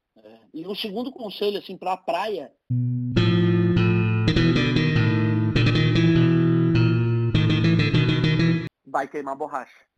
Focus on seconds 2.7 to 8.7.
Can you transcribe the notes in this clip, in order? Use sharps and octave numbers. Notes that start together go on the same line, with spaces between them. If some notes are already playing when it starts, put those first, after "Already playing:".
Already playing: B2
A2 F3
A2
D#3
B2 E3
D3
D#3
A2
A#2 D3
D3
D#3
E3
B2
A#2
A2 D#3
D#3
E3
D3
B2 D#3
D#3
D#3
E3